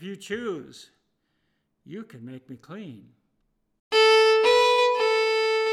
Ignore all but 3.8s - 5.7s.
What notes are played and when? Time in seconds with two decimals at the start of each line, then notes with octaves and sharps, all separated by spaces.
3.92 A4
4.44 B4
4.96 A4